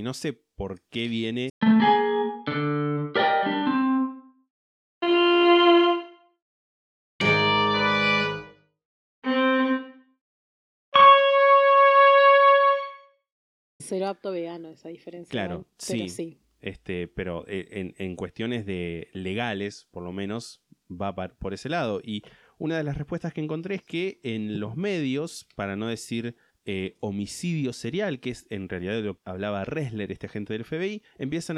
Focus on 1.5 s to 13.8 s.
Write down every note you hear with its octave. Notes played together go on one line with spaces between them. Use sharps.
A3
A#3 G#4 G#5
D3
G4 A#4 D5 D#5 G5
G3 D4
C4
F4
G#1 G#3 D5 A#5 G6
B4 D#6 D7 D#7
C4
C#5 C#6